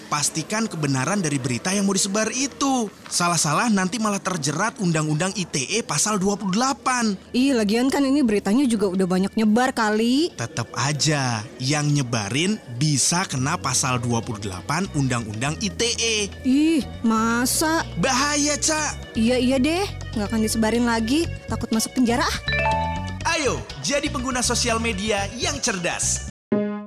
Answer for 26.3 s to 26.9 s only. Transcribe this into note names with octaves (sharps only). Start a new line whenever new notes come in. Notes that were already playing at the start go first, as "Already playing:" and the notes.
G#3